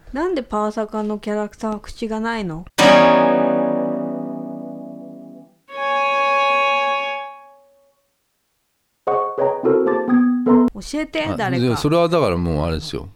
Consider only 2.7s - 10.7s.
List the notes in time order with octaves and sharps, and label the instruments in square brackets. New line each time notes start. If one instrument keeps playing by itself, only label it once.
[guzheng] E3 G3 B3 C#4 D#4
[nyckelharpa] C#5 G#5
[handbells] G#4 C5 D#5 F#5 C#6
G#4 B4 C#5 D#5 G5 A#5
C4 E4 F#4 A4 A#4 C5
A#3 G#4 C5 A5 D6 A6
B3 G5 D#6 G#6
B3 A4 B4 E5 A#5 C6